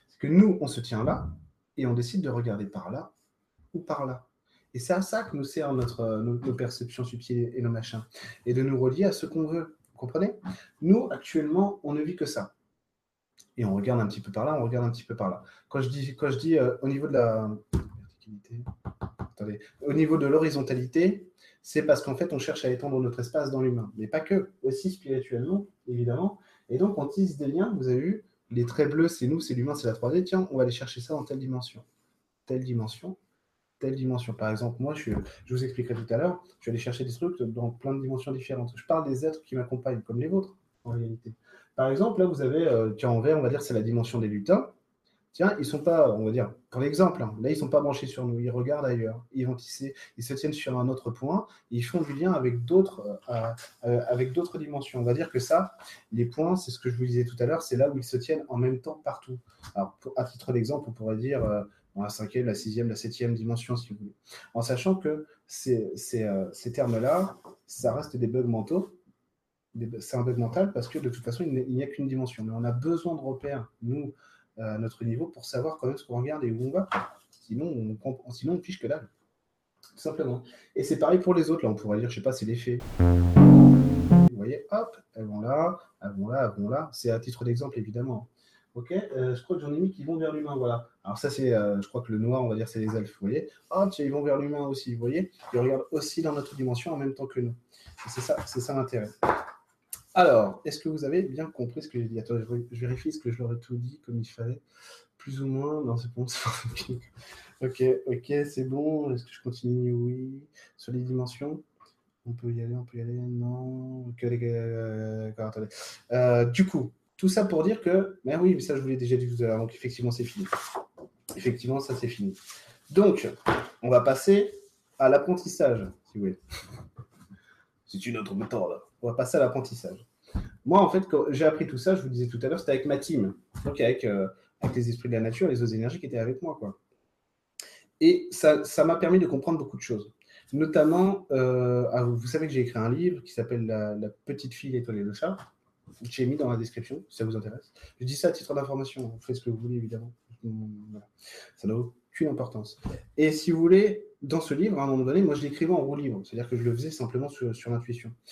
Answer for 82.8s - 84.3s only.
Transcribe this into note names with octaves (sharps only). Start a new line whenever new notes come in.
F2
C#3 F#3 B3 D4
F2
C#3 F3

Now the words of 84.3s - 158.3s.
Vous voyez, hop, elles vont là, elles vont là, elles vont là. C'est à titre d'exemple, évidemment. Ok, euh, je crois que j'en ai mis qui vont vers l'humain. Voilà. Alors, ça, c'est, euh, je crois que le noir, on va dire, c'est les elfes. Vous voyez, hop, ils vont vers l'humain aussi. Vous voyez, ils regardent aussi dans notre dimension en même temps que nous. C'est ça, c'est ça l'intérêt. Alors, est-ce que vous avez bien compris ce que j'ai dit? Attends, je vérifie ce que je leur ai tout dit comme il fallait plus ou moins. Non, c'est bon. ok, ok, c'est bon. Est-ce que je continue? Oui. Sur les dimensions? On peut y aller, on peut y aller. Non. Ok, euh, attendez. Euh, du coup, tout ça pour dire que. Mais oui, mais ça, je vous l'ai déjà dit tout à l'heure. Donc, effectivement, c'est fini. Effectivement, ça, c'est fini. Donc, on va passer à l'apprentissage, si vous voulez. C'est une autre méthode. On va passer à l'apprentissage. Moi, en fait, quand j'ai appris tout ça, je vous disais tout à l'heure, c'était avec ma team. Donc, avec, euh, avec les esprits de la nature, les autres énergies qui étaient avec moi. Quoi. Et ça, ça m'a permis de comprendre beaucoup de choses. Notamment, euh, ah, vous savez que j'ai écrit un livre qui s'appelle la, petite fille étoilée le chat. J'ai mis dans la description, si ça vous intéresse. Je dis ça à titre d'information. Vous faites ce que vous voulez, évidemment. Ça n'a aucune importance. Et si vous voulez, dans ce livre, à un moment donné, moi, je l'écrivais en roue livre. C'est-à-dire que je le faisais simplement sur, sur l'intuition.